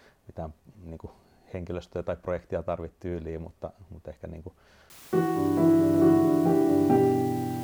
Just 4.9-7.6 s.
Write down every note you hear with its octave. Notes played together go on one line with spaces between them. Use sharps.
E3 F#4
G2
E3 E4
G2
E4
E3 F#4
G2
E3 G4
G2
B2 G4